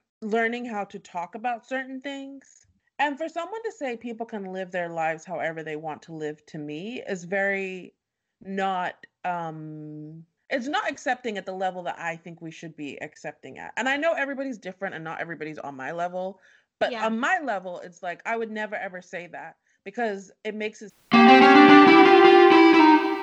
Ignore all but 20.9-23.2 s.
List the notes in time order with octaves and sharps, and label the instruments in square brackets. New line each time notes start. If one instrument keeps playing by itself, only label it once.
[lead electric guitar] A#3 [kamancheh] G4
[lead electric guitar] C4
C#4
D4
D4
E4
F4
F4
E4
E4
D#4